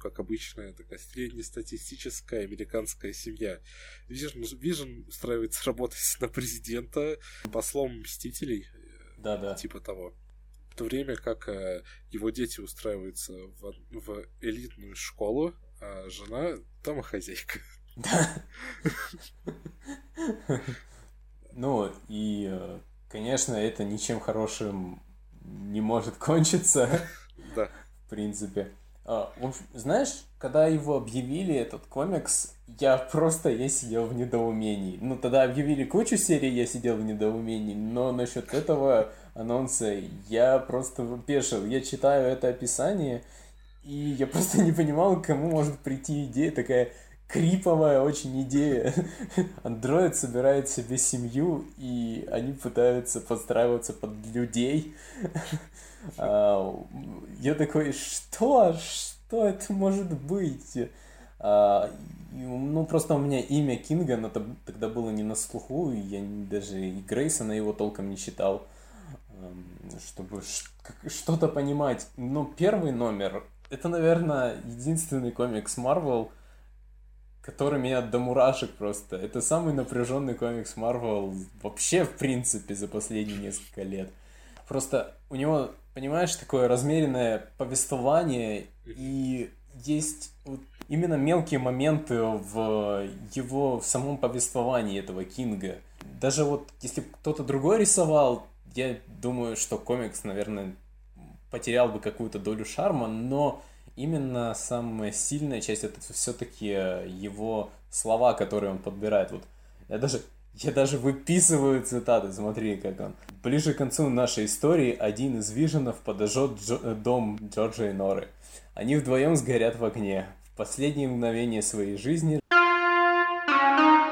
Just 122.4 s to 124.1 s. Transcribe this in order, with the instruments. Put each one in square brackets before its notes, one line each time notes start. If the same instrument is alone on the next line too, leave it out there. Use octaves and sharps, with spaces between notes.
[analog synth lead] F4
D4
C#4
D#4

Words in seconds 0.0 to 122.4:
как обычная такая среднестатистическая американская семья. Вижн, Вижн устраивается работать на президента, послом Мстителей, да, да. типа того то время как э, его дети устраиваются в, в элитную школу, а жена домохозяйка. Да. Ну, и, э, конечно, это ничем хорошим не может кончиться. Да. В принципе. А, в общем, знаешь, когда его объявили, этот комикс, я просто, я сидел в недоумении. Ну, тогда объявили кучу серий, я сидел в недоумении, но насчет этого анонса я просто пешил. Я читаю это описание, и я просто не понимал, к кому может прийти идея такая криповая очень идея. Андроид собирает себе семью, и они пытаются подстраиваться под людей. А, я такой, что? Что это может быть? А, ну, просто у меня имя Кинга но тогда было не на слуху, и я даже и Грейсона его толком не читал, чтобы что-то понимать. Но первый номер, это, наверное, единственный комикс Marvel, который меня до мурашек просто. Это самый напряженный комикс Marvel вообще, в принципе, за последние несколько лет. Просто у него, понимаешь, такое размеренное повествование, и есть вот именно мелкие моменты в его в самом повествовании этого Кинга. Даже вот если кто-то другой рисовал, я думаю, что комикс, наверное, потерял бы какую-то долю шарма, но именно самая сильная часть это все-таки его слова, которые он подбирает. Вот я даже я даже выписываю цитаты, смотри, как он. Ближе к концу нашей истории один из виженов подожжет Джо- э, дом Джорджа и Норы. Они вдвоем сгорят в огне. В последние мгновения своей жизни